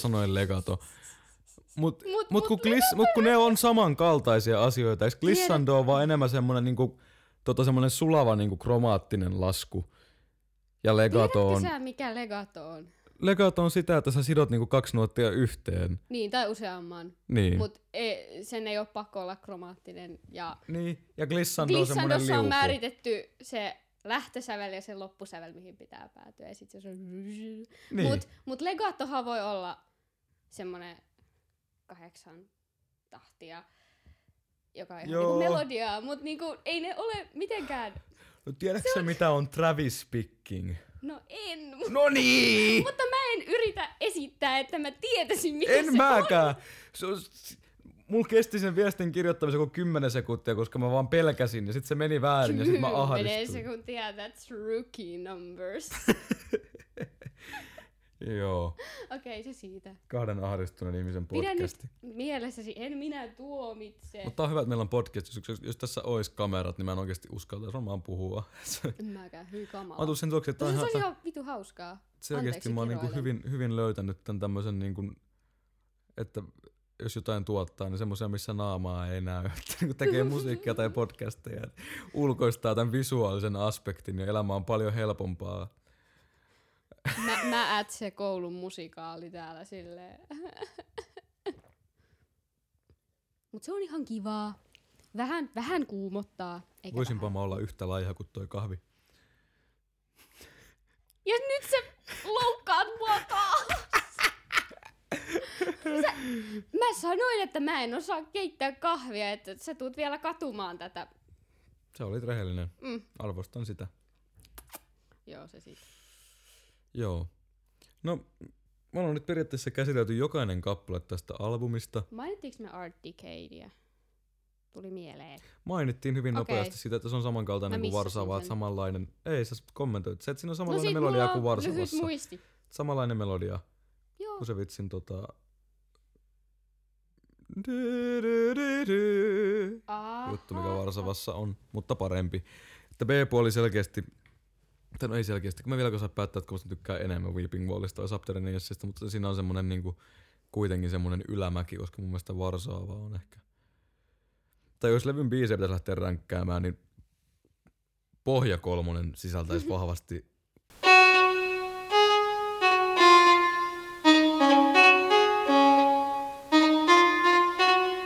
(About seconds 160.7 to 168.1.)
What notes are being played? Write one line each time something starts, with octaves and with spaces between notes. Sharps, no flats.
F#4
G#4
F#4
F4
D#4
C#4
F#4
G#4
C#4
D#4
F4
F4
F#4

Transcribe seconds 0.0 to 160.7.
sanoin legato. Mut, mut, Mut- mut, kun, mut glis, mut kun ne on samankaltaisia asioita, eikö glissando on vaan enemmän semmonen, niinku, tota, semmonen sulava niinku, kromaattinen lasku. Ja legato on, Tiedätkö sä, mikä legato on? Legato on sitä, että sä sidot niinku kaksi nuottia yhteen. Niin, tai useamman. Niin. Mutta ei, sen ei ole pakko olla kromaattinen. Ja niin. Ja glissando on glissandossa liuku. on määritetty se lähtösävel ja se loppusävel, mihin pitää päätyä. Ja sit se on... Niin. Mut, mut legattohan voi olla semmonen kahdeksan tahtia, joka on ihan Joo. niinku melodiaa, mut niinku, ei ne ole mitenkään... No, tiedätkö sä, mitä on Travis Picking? No en, No niin! mutta mä en yritä esittää, että mä tietäisin, mitä En se mäkään. Se on, mulla kesti sen viestin kirjoittamisen kuin 10 sekuntia, koska mä vaan pelkäsin ja sitten se meni väärin ja sitten mä ahdistuin. sekuntia, that's rookie numbers. Joo, Okei, okay, se siitä. kahden ahdistuneen ihmisen Pidä nyt podcasti. mielessäsi, en minä tuomitse. Mutta on hyvä, että meillä on podcast. Jos, jos tässä olisi kamerat, niin mä en oikeasti uskaltaisi varmaan puhua. En mäkään, hyi mä kamala. tulen sen tuoksi, että on se ihan, olisi ihan vitu hauskaa. selkeästi Anteeksi, mä oon kiroilen. hyvin, hyvin löytänyt tämän tämmöisen, niinku, että jos jotain tuottaa, niin semmoisia, missä naamaa ei näy. Että niinku tekee musiikkia tai podcasteja, ulkoistaa tämän visuaalisen aspektin ja elämä on paljon helpompaa. Mä, mä ät se koulun musikaali täällä silleen. Mut se on ihan kivaa. Vähän, vähän kuumottaa. Eikä Voisinpa vähän. mä olla yhtä laiha kuin toi kahvi. Ja nyt se loukkaat mua taas. Sä, Mä sanoin, että mä en osaa keittää kahvia, että sä tuut vielä katumaan tätä. Se olit rehellinen. Mm. Arvostan sitä. Joo, se siitä. Joo. No, me ollaan nyt periaatteessa käsitelty jokainen kappale tästä albumista. Mainittiinko me Art Decadia? Tuli mieleen. Mainittiin hyvin Okei. nopeasti sitä, että se on samankaltainen Mä kuin Varsava, että samanlainen. Ei, sä kommentoit se, että siinä on No samanlainen sit melodia kuin Varsavassa. muisti. Samanlainen melodia Joo. kuin se vitsin tota... Juttu, mikä Varsavassa on, mutta parempi. Että B-puoli selkeästi, tai no ei selkeästi, kun mä vielä osaa päättää, että kun tykkää enemmän Weeping Wallista vai Subterraneousista, mutta siinä on semmonen niinku, kuitenkin semmonen ylämäki, koska mun mielestä Varsaava on ehkä. Tai jos levyn biisejä pitäisi lähteä ränkkäämään, niin Pohja kolmonen sisältäisi vahvasti